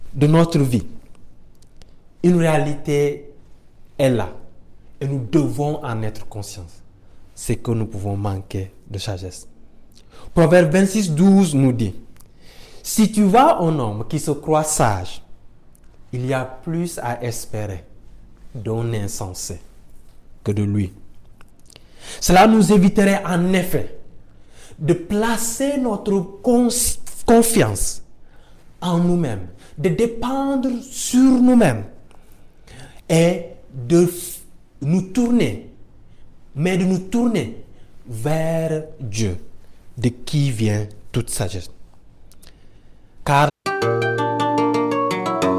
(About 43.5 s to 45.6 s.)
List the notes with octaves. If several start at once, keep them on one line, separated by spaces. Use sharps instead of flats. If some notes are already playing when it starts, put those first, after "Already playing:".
G4
A#2
G5
D4
D4
A#3
A#3
C#5
F#3
E4
F#2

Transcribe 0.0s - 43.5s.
de notre vie, une réalité est là. Et nous devons en être conscients. C'est que nous pouvons manquer de sagesse. Proverbe 26, 12 nous dit, si tu vois un homme qui se croit sage, il y a plus à espérer d'un insensé que de lui. Cela nous éviterait en effet de placer notre confiance en nous-mêmes, de dépendre sur nous-mêmes, est de nous tourner, mais de nous tourner vers Dieu, de qui vient toute sagesse. Car